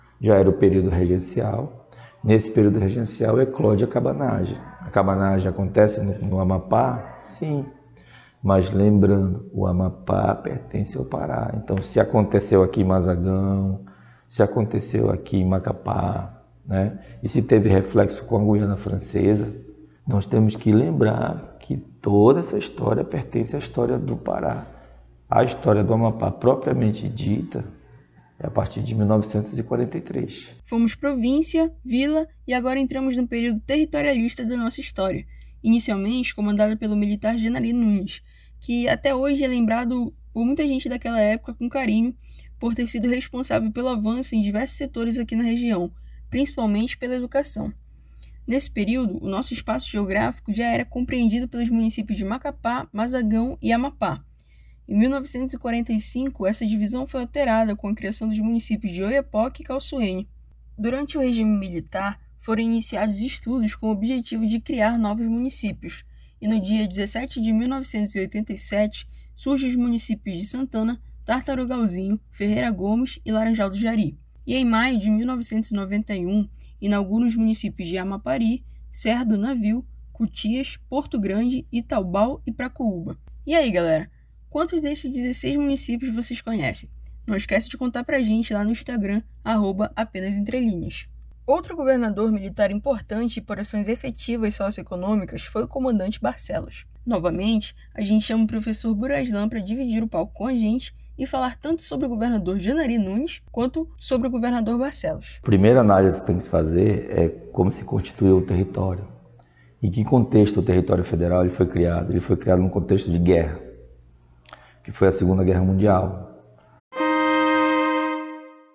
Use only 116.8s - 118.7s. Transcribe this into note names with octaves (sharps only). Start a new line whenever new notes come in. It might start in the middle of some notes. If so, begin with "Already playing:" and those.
D#4 C5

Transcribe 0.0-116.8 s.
já era o período regencial. Nesse período regencial eclode a cabanagem. A cabanagem acontece no, no Amapá? Sim. Mas lembrando, o Amapá pertence ao Pará. Então, se aconteceu aqui em Mazagão, se aconteceu aqui em Macapá, né? e se teve reflexo com a Guiana Francesa, nós temos que lembrar que toda essa história pertence à história do Pará. A história do Amapá, propriamente dita, é a partir de 1943. Fomos província, vila e agora entramos no período territorialista da nossa história, inicialmente comandada pelo militar Genari Nunes, que até hoje é lembrado por muita gente daquela época com carinho por ter sido responsável pelo avanço em diversos setores aqui na região, principalmente pela educação. Nesse período, o nosso espaço geográfico já era compreendido pelos municípios de Macapá, Mazagão e Amapá. Em 1945, essa divisão foi alterada com a criação dos municípios de Oiapoque e Calçoene. Durante o regime militar, foram iniciados estudos com o objetivo de criar novos municípios, e no dia 17 de 1987 surgem os municípios de Santana, Tartarugalzinho, Ferreira Gomes e Laranjal do Jari. E em maio de 1991, inaugura os municípios de Amapari, Serra do Navio, Cutias, Porto Grande, Itaubal e Pracoúba. E aí, galera? Quantos desses 16 municípios vocês conhecem? Não esquece de contar pra gente lá no Instagram, arroba apenas entrelinhas. Outro governador militar importante por ações efetivas socioeconômicas foi o comandante Barcelos. Novamente, a gente chama o professor Buraslan para dividir o palco com a gente e falar tanto sobre o governador Janari Nunes quanto sobre o governador Barcelos. A primeira análise que tem que se fazer é como se constituiu o território. Em que contexto o território federal ele foi criado? Ele foi criado num contexto de guerra, que foi a Segunda Guerra Mundial.